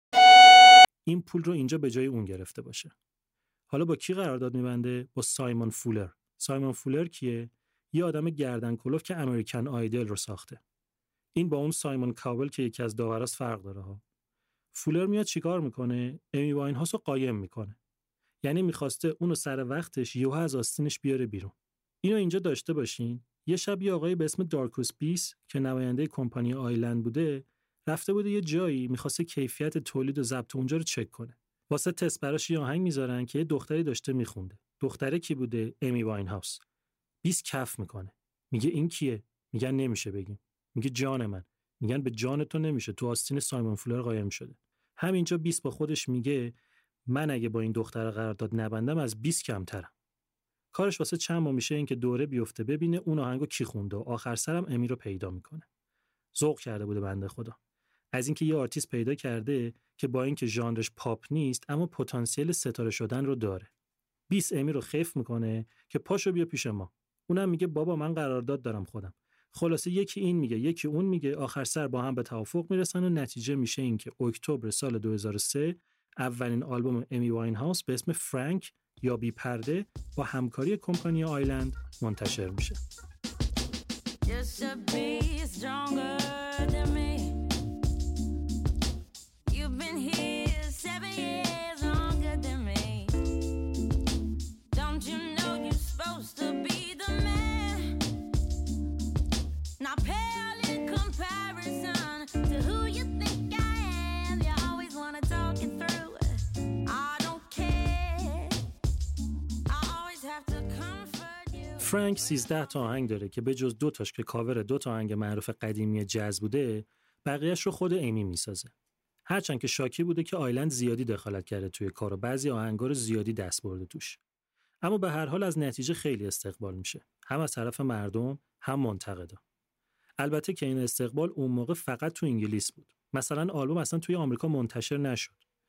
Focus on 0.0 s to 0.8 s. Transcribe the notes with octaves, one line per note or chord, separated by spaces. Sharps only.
F#5